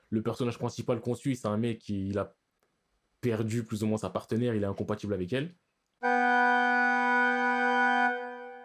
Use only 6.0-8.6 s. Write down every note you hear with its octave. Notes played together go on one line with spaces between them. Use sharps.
B3 B4 F#5 G5 G6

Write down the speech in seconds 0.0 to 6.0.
Le personnage principal suit, c'est un mec qui il a perdu plus ou moins sa partenaire, il est incompatible avec elle.